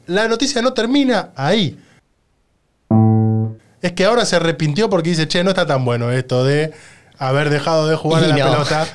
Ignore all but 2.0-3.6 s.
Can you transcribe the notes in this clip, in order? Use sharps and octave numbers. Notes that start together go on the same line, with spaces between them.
A2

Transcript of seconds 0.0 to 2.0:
La noticia no termina ahí.